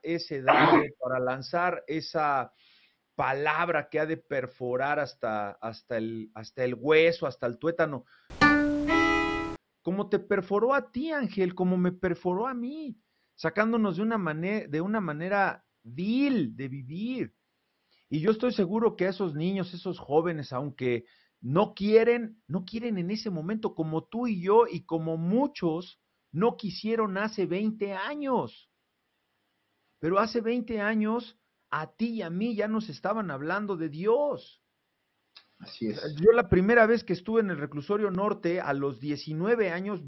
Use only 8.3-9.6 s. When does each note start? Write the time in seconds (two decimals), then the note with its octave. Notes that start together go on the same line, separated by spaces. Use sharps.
8.41 D4
8.87 E4 G#4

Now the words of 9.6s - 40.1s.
como te perforó a ti, Ángel, como me perforó a mí, sacándonos de una, manera, de una manera vil de vivir. Y yo estoy seguro que esos niños, esos jóvenes, aunque no quieren, no quieren en ese momento, como tú y yo y como muchos no quisieron hace 20 años. Pero hace 20 años a ti y a mí ya nos estaban hablando de Dios. Así es. Yo la primera vez que estuve en el reclusorio norte, a los 19 años,